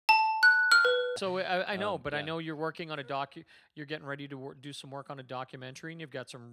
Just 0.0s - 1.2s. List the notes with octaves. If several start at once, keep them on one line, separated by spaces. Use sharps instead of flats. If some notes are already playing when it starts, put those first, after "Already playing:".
A5
F#6
F6
B4